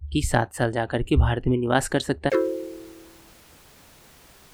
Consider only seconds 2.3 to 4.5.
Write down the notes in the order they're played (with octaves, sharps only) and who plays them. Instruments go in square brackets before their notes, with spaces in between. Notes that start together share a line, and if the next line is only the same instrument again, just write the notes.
[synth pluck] E4 F#4 A4 C5